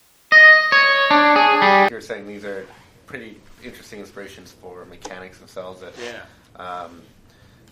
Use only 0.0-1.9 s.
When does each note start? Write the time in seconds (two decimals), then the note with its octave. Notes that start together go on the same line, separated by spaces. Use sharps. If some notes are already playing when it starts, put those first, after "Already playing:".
0.32 D#5
0.72 C#5
1.11 D4
1.36 G#4
1.62 G3